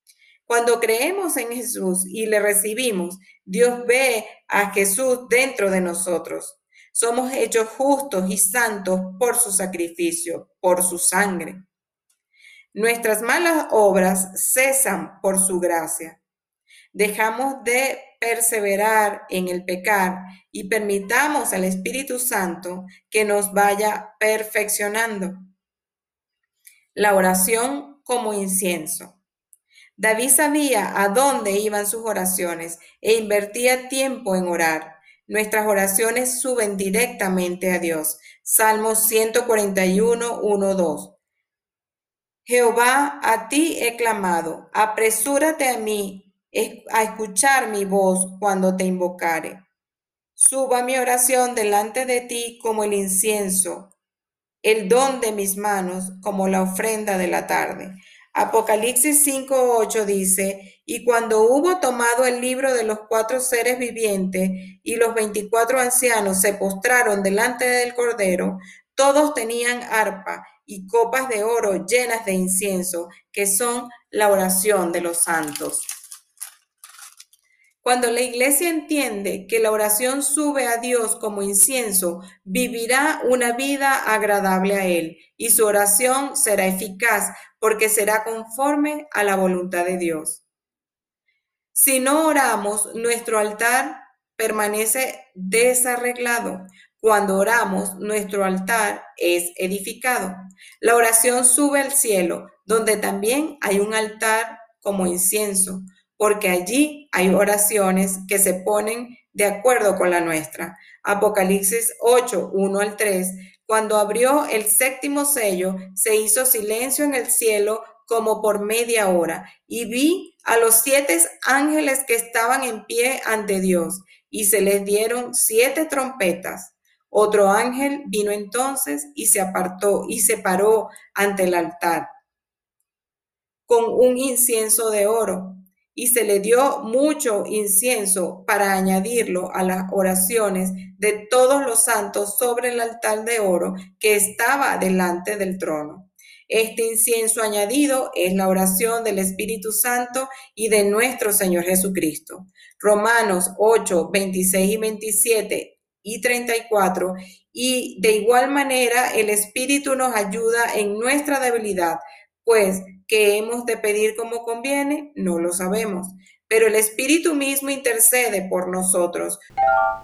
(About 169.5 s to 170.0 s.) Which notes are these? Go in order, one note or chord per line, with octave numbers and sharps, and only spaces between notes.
E5 G5 A5 D6 F6